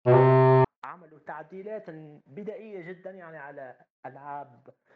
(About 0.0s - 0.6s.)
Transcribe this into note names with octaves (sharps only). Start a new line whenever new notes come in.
B2
C3